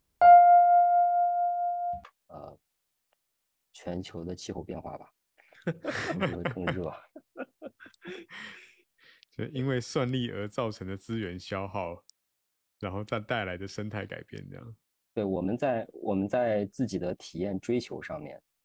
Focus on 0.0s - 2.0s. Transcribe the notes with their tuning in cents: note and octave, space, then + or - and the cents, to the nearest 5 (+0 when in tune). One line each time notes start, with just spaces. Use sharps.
F5 +10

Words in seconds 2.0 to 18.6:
呃全球的气候变化吧，会更热。就因为算力而造成的资源消耗，然后再带来的生态改变，这样。对，我们在我们在自己的体验追求上面，